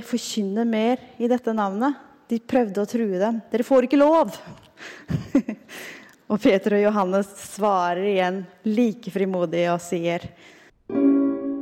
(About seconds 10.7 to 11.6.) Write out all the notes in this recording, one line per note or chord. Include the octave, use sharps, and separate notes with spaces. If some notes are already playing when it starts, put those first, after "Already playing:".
C#4 E4 G4